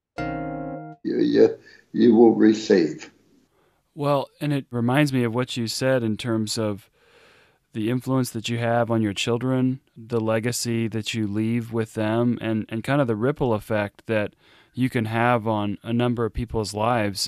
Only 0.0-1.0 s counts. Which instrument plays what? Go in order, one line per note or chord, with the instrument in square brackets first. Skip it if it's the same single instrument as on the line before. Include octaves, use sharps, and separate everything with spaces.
[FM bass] B1 [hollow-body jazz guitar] D#3 [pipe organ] C4 C#4 [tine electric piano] F5